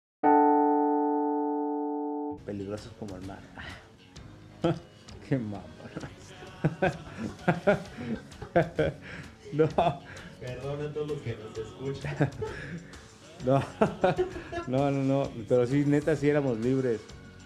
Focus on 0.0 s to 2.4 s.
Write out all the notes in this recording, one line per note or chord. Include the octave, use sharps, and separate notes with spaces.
D4 A4 D#5 F#5 G5 A5